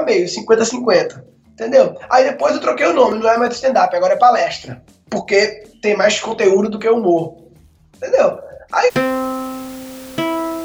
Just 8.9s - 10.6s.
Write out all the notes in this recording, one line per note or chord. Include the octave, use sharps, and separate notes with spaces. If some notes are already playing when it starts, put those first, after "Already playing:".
C4
E4